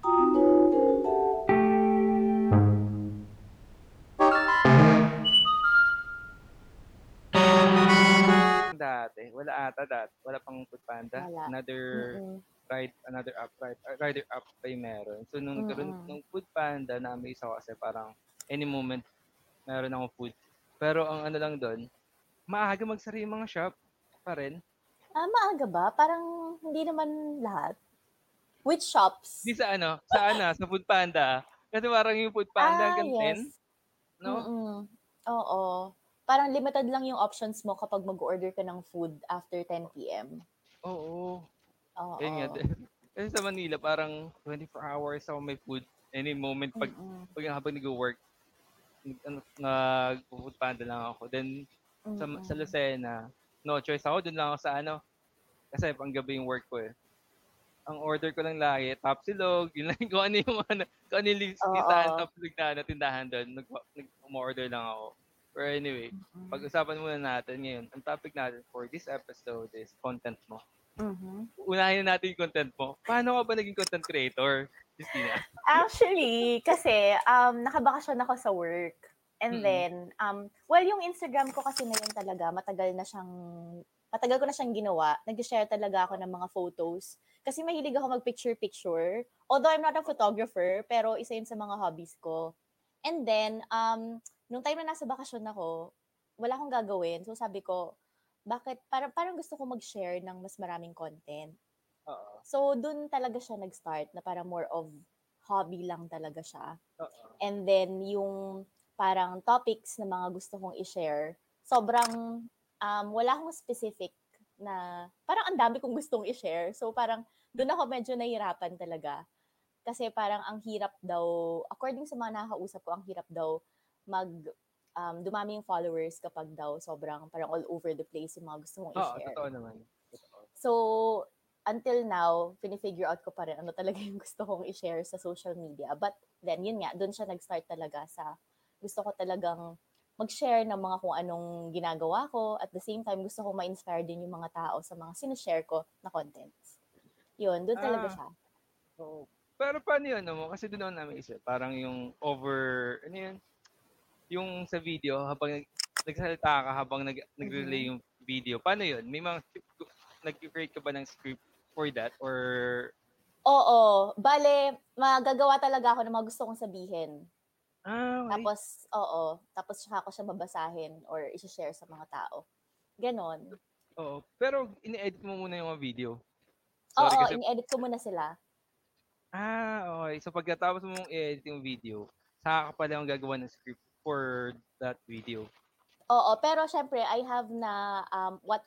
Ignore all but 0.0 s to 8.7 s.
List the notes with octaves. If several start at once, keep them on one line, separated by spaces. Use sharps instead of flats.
F4 F#4 G5 A#5 D#6
C4 D#4 F#4
D#4 F4 G4 B4 C#5 G#5
C#4 D4 G#4 A#4 C5 G#5
F#4
G4 A4 E5 F#5 A5
A3 G4
G#2
D#4 G4 C#5
E6 F6 A6
B5 C6
C3 A3 G#5
D#3
F#7
D#6
F6
F#3 G3 C#5 A#5 D#6
F#4 D#6
B5 C#6 F#6
F#4 G#4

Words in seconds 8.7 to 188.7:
dati, wala ata dati. Wala pang food panda. Wala. Another Mm-mm. ride, another app, ride, uh, rider app pa yung meron. So, nung nagkaroon Mm-mm. ng food panda, na-amaze ako kasi parang any moment, meron akong food. Pero ang ano lang doon, maaga magsara yung mga shop pa rin. Ah, maaga ba? Parang hindi naman lahat. Which shops? Di sa ano, sa ano, sa food panda. Kasi parang yung food panda hanggang 10, no? Ah, Mm-mm. Oo. Parang limited lang yung options mo kapag mag-order ka ng food after 10 p.m. Oo. Oo. Ayun nga. Kasi sa Manila, parang 24 hours ako may food. Any moment, pag, Mm-mm. pag habang nag-work, nag- ano, nag-food panda lang ako. Then, sa, Mm-mm. sa Lucena, no choice ako. Doon lang ako sa ano. Kasi pang gabi yung work ko eh. Ang order ko lang lagi, top silog, yun lang kung ano yung ano, kung ano yung listahan top silog na ano, tindahan doon. Nag, nag, order lang ako. Pero anyway, Mm-mm. pag-usapan muna natin ngayon. Ang topic natin for this episode is content mo. Mhm. Unahin na natin yung content mo. Paano ka ba naging content creator, Justina? Actually, kasi um, nakabakasyon ako sa work. And Mm-mm. then, um, well, yung Instagram ko kasi na yun talaga, matagal na siyang, matagal ko na siyang ginawa. Nag-share talaga ako ng mga photos. Kasi mahilig ako mag-picture-picture. Although I'm not a photographer, pero isa yun sa mga hobbies ko. And then, um, nung time na nasa bakasyon ako, wala akong gagawin. So sabi ko, bakit, parang, parang gusto ko mag-share ng mas maraming content. Oo. So, dun talaga siya nag-start na parang more of hobby lang talaga siya. Oo. And then, yung parang topics na mga gusto kong i-share, sobrang um, wala akong specific na, parang ang dami kong gustong i-share. So, parang doon ako medyo nahirapan talaga. Kasi parang ang hirap daw, according sa mga nakakausap ko, ang hirap daw mag, um, dumami yung followers kapag daw sobrang parang all over the place yung mga gusto kong Oo, i-share. totoo naman. Totoo. So, until now, finifigure out ko pa rin ano talaga yung gusto kong i-share sa social media. But then, yun nga, doon siya nag-start talaga sa gusto ko talagang mag-share ng mga kung anong ginagawa ko. At the same time, gusto kong ma-inspire din yung mga tao sa mga sinishare ko na contents. Yun, doon talaga Ah. siya. Oo. Pero paano yun, mo? Kasi doon ako namin isip. Parang yung over, ano yun? Yung sa video, habang nag, nagsalita ka, habang nag, nag-relay yung video. Paano yun? May mga nag-create ka ba ng script for that? Or Oo. Bale, magagawa talaga ako ng mga gusto kong sabihin. Ah, okay. Tapos, oo. Tapos saka ko siya babasahin or isi-share sa mga tao. Ganon. Oo. Pero ini-edit mo muna yung mga video. Sorry Oo, kasi ini-edit ko muna sila. Ah, okay. So pagkatapos mong i-edit yung video, saka ka pala yung gagawa ng script for that video. Oo, pero syempre, I have na um, what